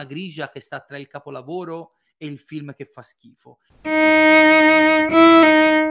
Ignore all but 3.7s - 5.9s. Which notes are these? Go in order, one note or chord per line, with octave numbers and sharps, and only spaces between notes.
D#4
E4
D#4